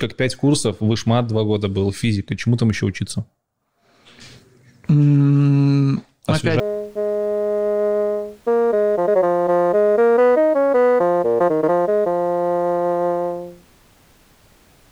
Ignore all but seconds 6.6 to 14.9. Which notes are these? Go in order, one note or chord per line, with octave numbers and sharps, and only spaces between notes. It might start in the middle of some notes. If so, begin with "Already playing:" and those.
Already playing: G#3
G#3
A#3
G#3
F3
G#3
F#3
F3
F3
G#3
A#3
B3
D#4
C#4
B3
F3
A#2
F3
D#3
D#3
F3
G#3
F3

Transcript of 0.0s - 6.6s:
как 5 курсов, вышмат 2 года был, физика. Чему там еще учиться? Опять